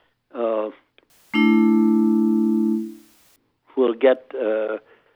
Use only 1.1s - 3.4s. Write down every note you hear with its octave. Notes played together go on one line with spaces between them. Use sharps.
A3 D4 E4